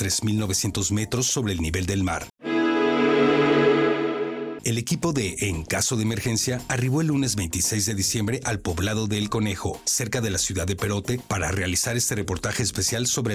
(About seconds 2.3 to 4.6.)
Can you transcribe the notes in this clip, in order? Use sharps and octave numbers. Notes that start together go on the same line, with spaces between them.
D3 B3 E4 G#4